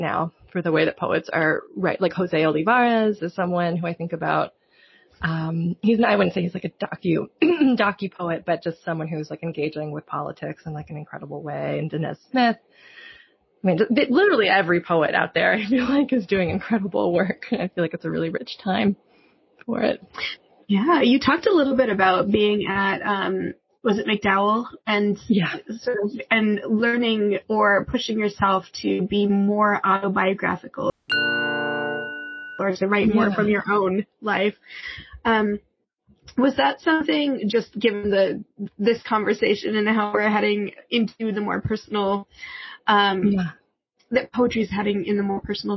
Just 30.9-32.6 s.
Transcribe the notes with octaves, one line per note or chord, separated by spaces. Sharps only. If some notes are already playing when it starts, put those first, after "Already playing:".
A#2 D3 F#6 F7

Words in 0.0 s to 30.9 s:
now for the way that poets are right. Like Jose Olivarez is someone who I think about. Um, he's not, I wouldn't say he's like a docu, docu poet, but just someone who's like engaging with politics in like an incredible way. And Danez Smith. I mean, literally every poet out there, I feel like is doing incredible work. I feel like it's a really rich time for it. Yeah, you talked a little bit about being at um, was it MacDowell and yeah. sort of and learning or pushing yourself to be more autobiographical